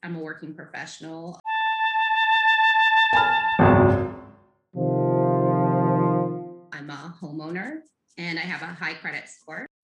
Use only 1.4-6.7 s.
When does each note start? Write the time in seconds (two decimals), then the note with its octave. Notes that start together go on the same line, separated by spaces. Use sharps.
1.45 A5
3.13 G#5 B5 F6
3.59 G#1 C#2 F#2
4.75 C3 D#3 F3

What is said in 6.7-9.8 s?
I'm a homeowner and I have a high credit score.